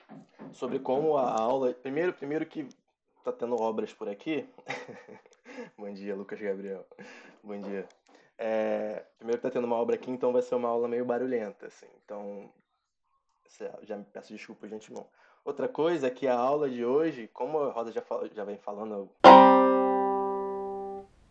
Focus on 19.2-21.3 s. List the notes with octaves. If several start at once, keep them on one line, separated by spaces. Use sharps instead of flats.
G3 C4 F5 A#5